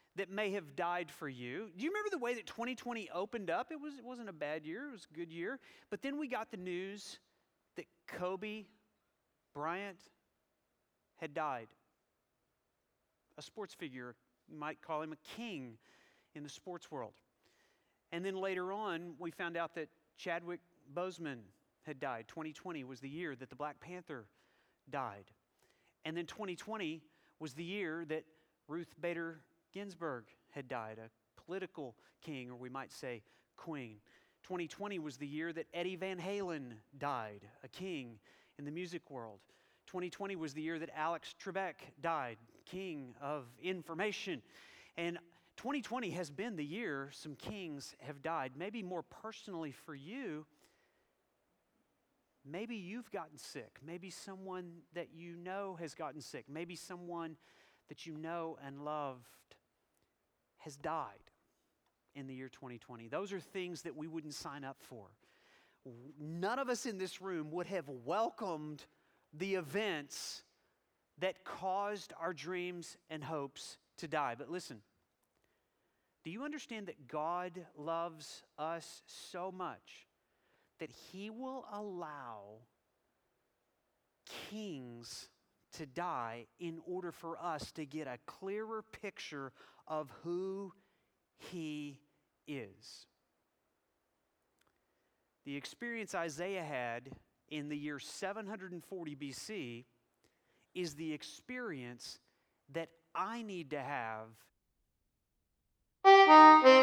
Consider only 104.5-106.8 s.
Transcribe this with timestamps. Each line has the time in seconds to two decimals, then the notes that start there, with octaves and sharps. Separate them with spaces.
106.06 G4
106.29 D#4
106.64 C4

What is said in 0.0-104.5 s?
that may have died for you. Do you remember the way that 2020 opened up? It, was, it wasn't a bad year, it was a good year. But then we got the news that Kobe Bryant had died. A sports figure, you might call him a king in the sports world. And then later on, we found out that Chadwick Boseman had died. 2020 was the year that the Black Panther died. And then 2020 was the year that Ruth Bader Ginsburg had died, a political king, or we might say queen. 2020 was the year that Eddie Van Halen died, a king in the music world. 2020 was the year that Alex Trebek died, king of information. And 2020 has been the year some kings have died. Maybe more personally for you, Maybe you've gotten sick. Maybe someone that you know has gotten sick. Maybe someone that you know and loved has died in the year 2020. Those are things that we wouldn't sign up for. None of us in this room would have welcomed the events that caused our dreams and hopes to die. But listen, do you understand that God loves us so much that he will allow kings to die in order for us to get a clearer picture of who he is. The experience Isaiah had in the year 740 BC is the experience that I need to have